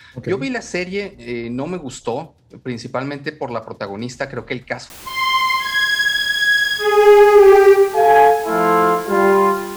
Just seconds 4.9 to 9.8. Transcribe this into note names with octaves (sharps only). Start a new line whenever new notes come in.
C6
G#6
G#4
G4
A4 F5 G#5
F3 A3 E4 F4
G3 F4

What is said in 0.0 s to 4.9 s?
Yo vi la serie, no me gustó, principalmente por la protagonista, creo que el cast